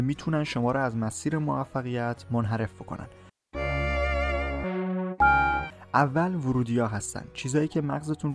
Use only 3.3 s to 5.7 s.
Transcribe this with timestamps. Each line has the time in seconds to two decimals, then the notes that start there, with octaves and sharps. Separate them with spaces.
3.55 C#2 D5 F5
4.64 F#3
5.20 C#2 D#3 G5 G#5 F6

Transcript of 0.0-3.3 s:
می‌تونن شما را از مسیر موفقیت منحرف بکنن.